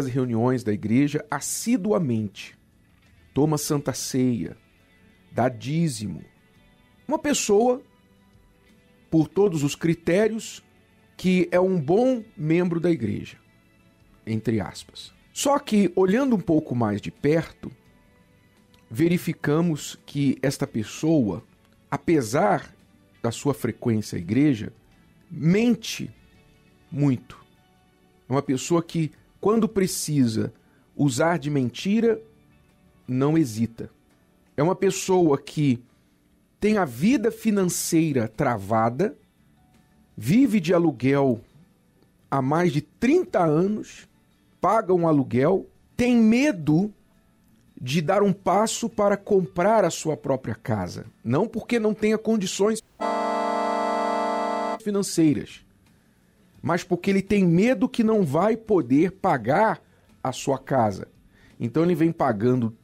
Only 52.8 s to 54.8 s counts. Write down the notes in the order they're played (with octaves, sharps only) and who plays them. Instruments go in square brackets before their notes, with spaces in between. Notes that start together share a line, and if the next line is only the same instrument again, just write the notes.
[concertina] G#3 A#3 D4 E5